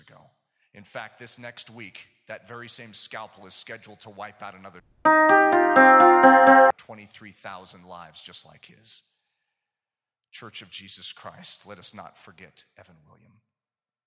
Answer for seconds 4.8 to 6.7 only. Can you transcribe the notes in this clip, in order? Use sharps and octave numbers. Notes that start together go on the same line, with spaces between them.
D#4
G4
F4
C4
F4
C4
C4